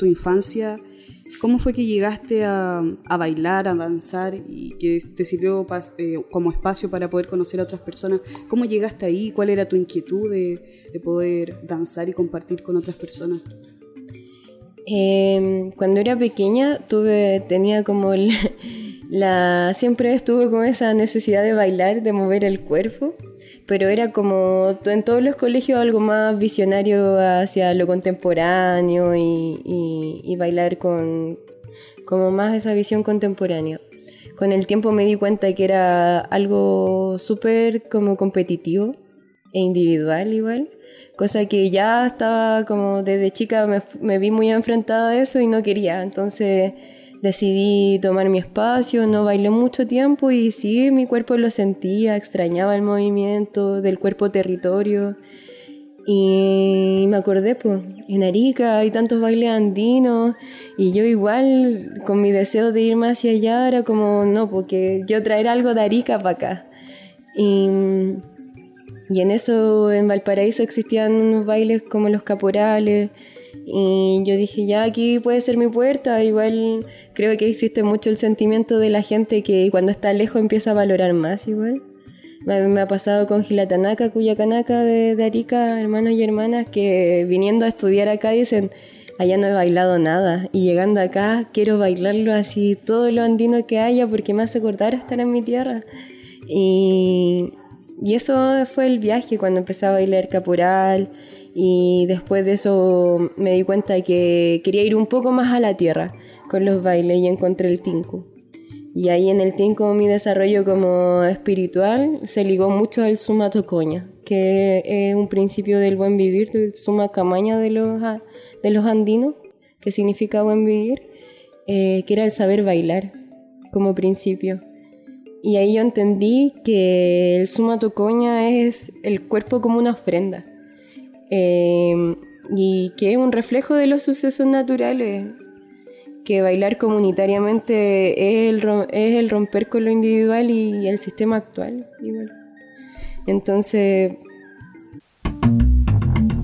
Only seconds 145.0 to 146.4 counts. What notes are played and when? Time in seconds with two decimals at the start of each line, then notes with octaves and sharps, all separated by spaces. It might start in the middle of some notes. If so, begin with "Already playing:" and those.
145.25 D4
145.43 A#2
145.60 B1
145.87 G#1
146.02 E1
146.16 D2
146.30 D#1